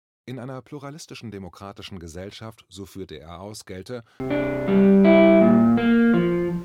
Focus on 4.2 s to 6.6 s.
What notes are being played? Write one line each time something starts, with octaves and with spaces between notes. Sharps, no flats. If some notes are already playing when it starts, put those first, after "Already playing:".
Already playing: C3
D4
G3
E4
A#2
A#3
F3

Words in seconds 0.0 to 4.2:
In einer pluralistischen demokratischen Gesellschaft, so führte er aus, gelte,